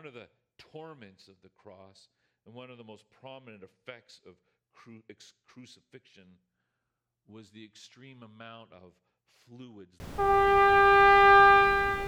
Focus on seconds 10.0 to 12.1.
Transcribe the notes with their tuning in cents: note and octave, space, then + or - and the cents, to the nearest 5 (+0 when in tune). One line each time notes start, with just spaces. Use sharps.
G4 +25